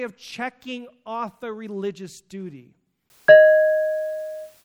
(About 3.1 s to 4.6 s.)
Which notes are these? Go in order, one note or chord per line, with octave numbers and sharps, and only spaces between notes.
D#5 G#6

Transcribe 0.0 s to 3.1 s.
of checking off a religious duty.